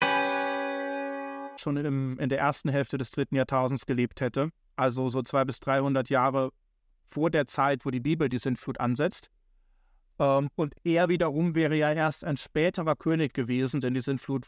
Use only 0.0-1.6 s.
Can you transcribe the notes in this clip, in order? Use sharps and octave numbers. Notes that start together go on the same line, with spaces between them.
C#4 G4 B4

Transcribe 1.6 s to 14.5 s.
schon im, in der ersten Hälfte des dritten Jahrtausends gelebt hätte, also so 200 bis 300 Jahre vor der Zeit, wo die Bibel die Sintflut ansetzt. Ähm, und er wiederum wäre ja erst ein späterer König gewesen, denn die Sintflut